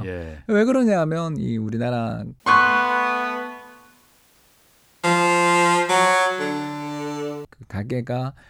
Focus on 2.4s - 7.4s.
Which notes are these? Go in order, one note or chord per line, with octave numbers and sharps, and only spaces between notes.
A3 B3 C6 C#6 F#6
F3
F#3
D3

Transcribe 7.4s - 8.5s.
그 가게가